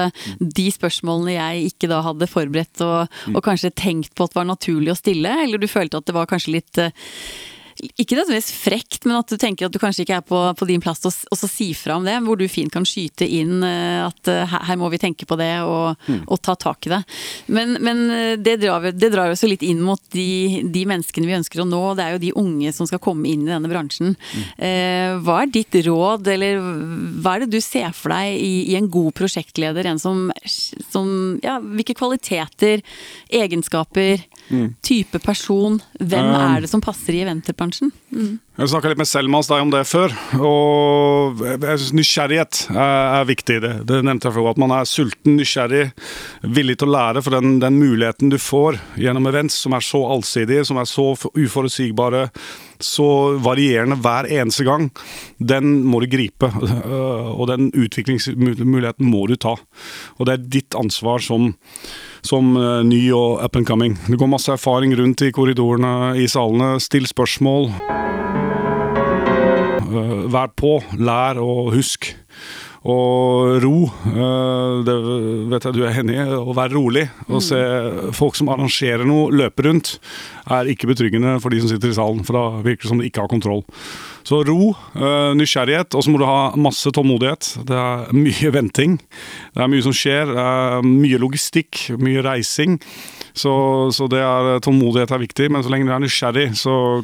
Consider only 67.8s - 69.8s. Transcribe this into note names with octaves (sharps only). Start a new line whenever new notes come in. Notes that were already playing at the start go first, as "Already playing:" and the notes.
Already playing: G#4
D2
G3
G3
D3
D2
D2
D2
C2 C#5
F#3
C2 C5
F#3
F#3 C5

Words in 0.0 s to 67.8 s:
uh, de spørsmålene jeg ikke da hadde forberedt og, og, kanskje tenkt på at var naturlig å stille, eller du følte at det var kanskje litt uh, ikke nødvendigvis frekt, men at du tenker at du kanskje ikke er på, på din plass og, og så si fra om det, hvor du fint kan skyte inn eh, at her, her må vi tenke på det og, mm. og ta tak i det. Men, men eh, det, drar, det drar også litt inn mot de, de, menneskene vi ønsker å nå, det er jo de unge som skal komme inn i denne bransjen. Mm. Eh, hva er ditt råd, eller hva er det du ser for deg i, i en god prosjektleder? En som, som ja, Hvilke kvaliteter, egenskaper, mm. type person, hvem um. er det som passer i eventbransjen? Bransjen. Mm. Jeg snakka litt med Selma hos deg om det før. og jeg synes Nysgjerrighet er, viktig. i Det, det nevnte jeg før, At man er sulten, nysgjerrig, villig til å lære. For den, den muligheten du får gjennom events som er så allsidige, som er så uforutsigbare, så varierende hver eneste gang, den må du gripe. Og den utviklingsmuligheten må du ta. Og det er ditt ansvar som som uh, ny og up and coming. Det går masse erfaring rundt i korridorene, i salene. Still spørsmål.